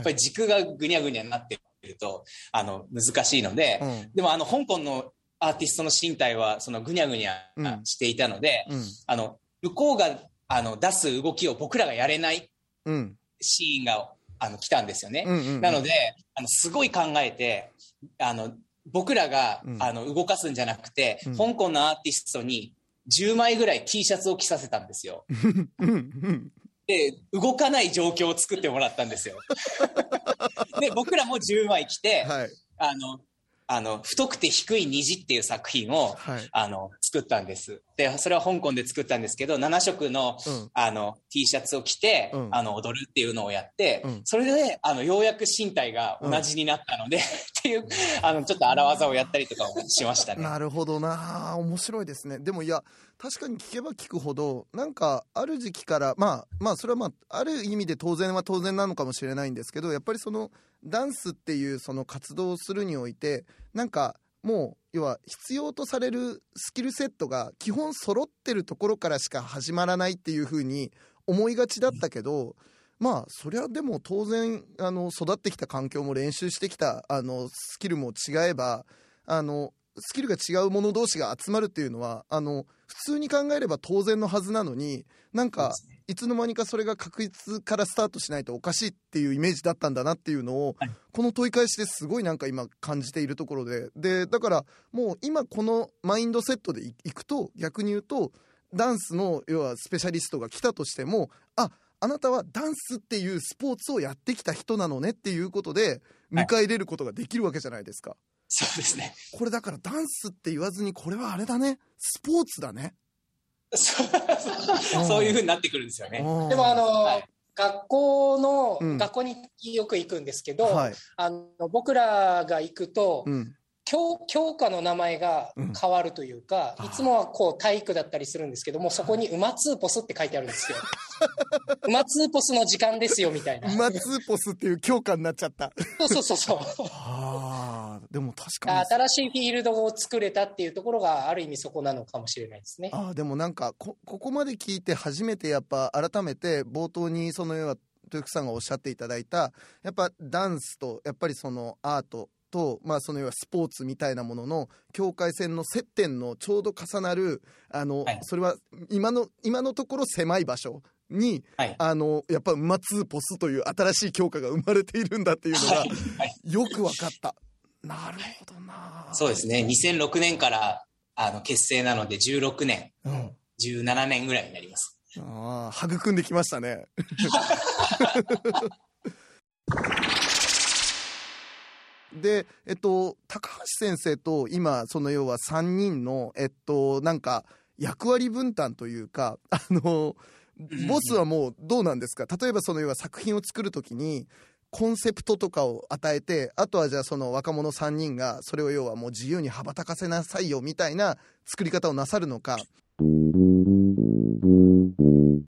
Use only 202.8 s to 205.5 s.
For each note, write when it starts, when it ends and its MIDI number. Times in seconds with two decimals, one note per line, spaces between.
202.99 203.29 39
203.34 203.64 42
203.65 203.91 43
203.97 204.35 33
204.42 204.84 42
204.99 205.35 38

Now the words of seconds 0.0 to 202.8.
やっぱり軸がぐにゃぐにゃになってると、あの、難しいので、うん。でもあの、香港のアーティストの身体は、そのぐにゃぐにゃうんしていたので、うん。あの、向こうが、あの、出す動きを僕らがやれないうん。シーンが、あの、来たんですよね。うんうんうん。なので、あの、すごい考えて、あの、僕らが、うん。あの動かすんじゃなくて、うん。香港のアーティストに 10枚ぐらい T シャツを着させたんですよ。で、動かない状況を作ってもらったんですよ。で、僕らも10枚着て、はい。あの、あの、太くて低い虹っていう作品を、はい。あの、作ったんです。で、それは香港で作ったんですけど、7色の、うん。あの、T シャツを着て、うん。あの、踊るっていうのをやって、うん。それで、あの、ようやく身体が同じになったので、 っていう、あの、ちょっと荒技をやったりとかもしましたね。なるほどな面白いですね。でもいや確かに聞けば聞くほどなんかある時期からまあまあそれはまあある意味で当然は当然なのかもしれないんですけどやっぱりそのダンスっていうその活動をするにおいてなんかもう要は必要とされるスキルセットが基本揃ってるところからしか始まらないっていうふうに思いがちだったけどまあそりゃでも当然あの育ってきた環境も練習してきたあのスキルも違えばあのスキルが違う者同士が集まるっていうのはあの普通に考えれば当然のはずなのになんかいつの間にかそれが確実からスタートしないとおかしいっていうイメージだったんだなっていうのを、はい。この問い返しですごいなんか今感じているところで。でだからもう今このマインドセットでいいくと逆に言うとダンスの要はスペシャリストが来たとしてもああなたはダンスっていうスポーツをやってきた人なのねっていうことで迎え入れることができるわけじゃないですか。そうですね。これだからダンスって言わずにこれはあれだねスポーツだね。そうそういうふうになってくるんですよね。でもあの、はい学校の、うん学校によく行くんですけど、はい、あの僕らが行くと、うん、教教科の名前が変わるというか、うんいつもはこう体育だったりするんですけどもそこに「馬ツーポス」って書いてあるんですよ。馬ツーポスの時間ですよみたいな。マツーポスっていう強化になっちゃった。そうそうそうそう。ああでも確かに新しいフィールドを作れたっていうところがある意味そこなのかもしれないですね。あーでもなんかこここまで聞いて初めてやっぱ改めて冒頭にその要は豊福さんがおっしゃっていただいたやっぱダンスとやっぱりそのアートと、まあ、その要はスポーツみたいなものの境界線の接点のちょうど重なるあの、はいそれは今の今のところ狭い場所にはい。あのやっぱ馬ツーポスという新しい強化が生まれているんだっていうのがはいはいよく分かった。なるほどな。そうですね。2006年から あの結成なので16年、うん 17年ぐらいになります。ああ、育んできましたね。で、えっと、高橋先生と今、その要は3人の、えっと、なんか、役割分担というか、あの、ボスはもうどうなんですか？例えばその要は作品を作るときに、コンセプトとかを与えて、あとはじゃあその若者3人が、それを要はもう自由に羽ばたかせなさいよみたいな作り方をなさるのか、